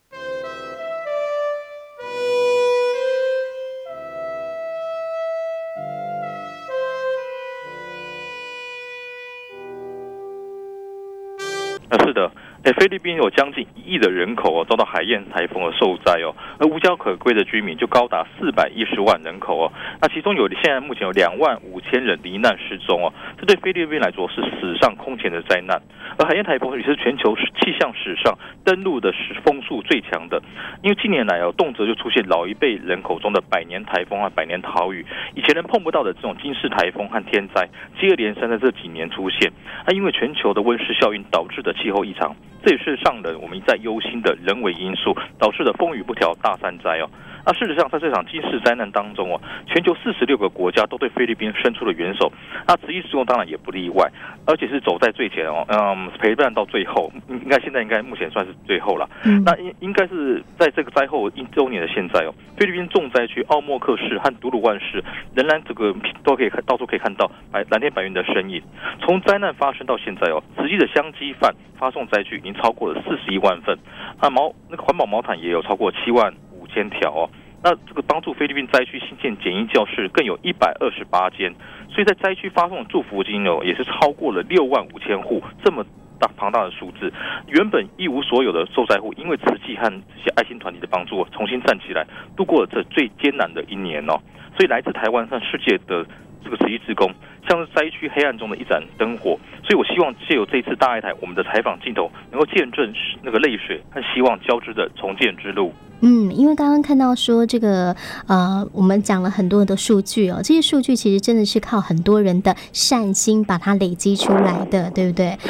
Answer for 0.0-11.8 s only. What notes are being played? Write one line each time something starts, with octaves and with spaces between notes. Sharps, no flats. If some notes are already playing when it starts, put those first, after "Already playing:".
D2 C3 E3 C5
E5
E5
D5
C2 B2 B4
C5
D2 C3 E3 E5
G2 D3 F3 F5
E5
C5
B4
D2 D3 F3
E2 B2 G4
E2 D3 F3 G4